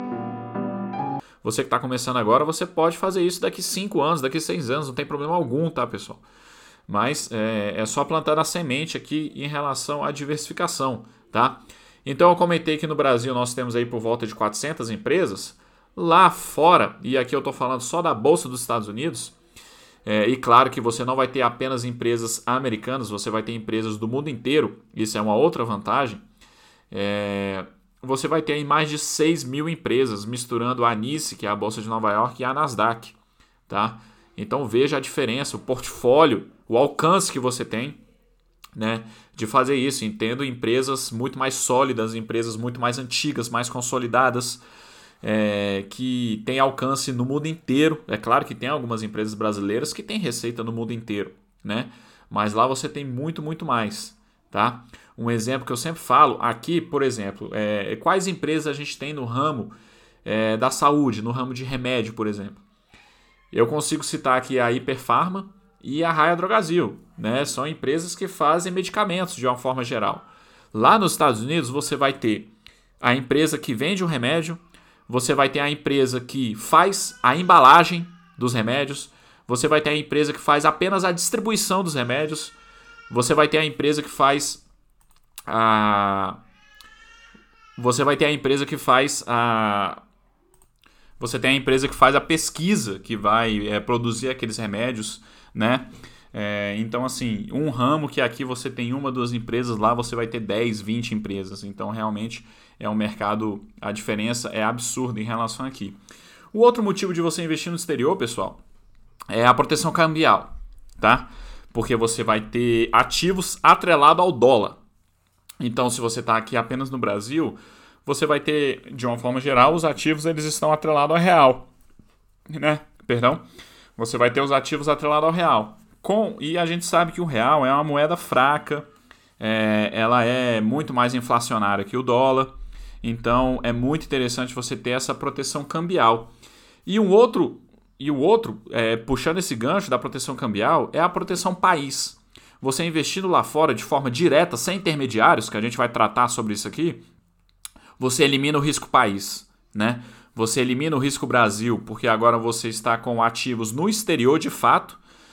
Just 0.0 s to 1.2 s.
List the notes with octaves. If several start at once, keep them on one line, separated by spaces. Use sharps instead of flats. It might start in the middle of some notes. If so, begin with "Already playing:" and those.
Already playing: G3 B3
A#2
G3 B3
G5
C#3 G#5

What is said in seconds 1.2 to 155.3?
Você que está começando agora, você pode fazer isso daqui 5 anos, daqui 6 anos, não tem problema algum, tá, pessoal? Mas é, é só plantar a semente aqui em relação à diversificação, tá? Então eu comentei que no Brasil nós temos aí por volta de 400 empresas. Lá fora, e aqui eu estou falando só da Bolsa dos Estados Unidos, é, e claro que você não vai ter apenas empresas americanas, você vai ter empresas do mundo inteiro, isso é uma outra vantagem. É, você vai ter aí mais de 6 mil empresas, misturando a NICE, que é a Bolsa de Nova York, e a Nasdaq. Tá? Então veja a diferença, o portfólio o alcance que você tem né, de fazer isso, entendo empresas muito mais sólidas, empresas muito mais antigas, mais consolidadas, é, que têm alcance no mundo inteiro. É claro que tem algumas empresas brasileiras que têm receita no mundo inteiro, né? Mas lá você tem muito, muito mais, tá? Um exemplo que eu sempre falo aqui, por exemplo, é, quais empresas a gente tem no ramo é, da saúde, no ramo de remédio, por exemplo. Eu consigo citar aqui a Hiperfarma, e a Raia Drogazil, né? São empresas que fazem medicamentos de uma forma geral. Lá nos Estados Unidos você vai ter a empresa que vende o remédio, você vai ter a empresa que faz a embalagem dos remédios, você vai ter a empresa que faz apenas a distribuição dos remédios, você vai ter a empresa que faz a você vai ter a empresa que faz a você tem a empresa que faz a pesquisa que vai é, produzir aqueles remédios né? É, então, assim, um ramo que aqui você tem uma, duas empresas, lá você vai ter 10, 20 empresas. Então, realmente é um mercado, a diferença é absurda em relação aqui. O outro motivo de você investir no exterior, pessoal, é a proteção cambial, tá? Porque você vai ter ativos atrelado ao dólar. Então, se você está aqui apenas no Brasil, você vai ter, de uma forma geral, os ativos eles estão atrelados ao real, né? Perdão você vai ter os ativos atrelados ao real. Com, e a gente sabe que o real é uma moeda fraca, é, ela é muito mais inflacionária que o dólar, então é muito interessante você ter essa proteção cambial. E um outro, e o outro é, puxando esse gancho da proteção cambial, é a proteção país. Você investindo lá fora de forma direta, sem intermediários, que a gente vai tratar sobre isso aqui, você elimina o risco país, né? Você elimina o risco Brasil, porque agora você está com ativos no exterior de fato.